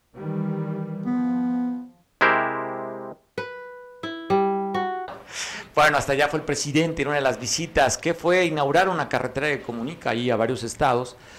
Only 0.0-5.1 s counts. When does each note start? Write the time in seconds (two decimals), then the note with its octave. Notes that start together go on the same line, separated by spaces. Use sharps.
0.14 D#3 E3 G3
1.06 F3 B3
2.21 C3 G#3 E4 G4 A#4 C5
3.38 B4
4.03 E4
4.30 G3
4.74 F#4